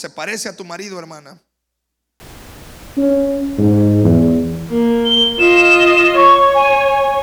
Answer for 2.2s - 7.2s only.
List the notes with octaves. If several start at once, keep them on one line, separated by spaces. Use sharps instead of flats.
C#4
G#2
E2
A#3
G7
F4 D#5 E7
C#5 C#6
G#5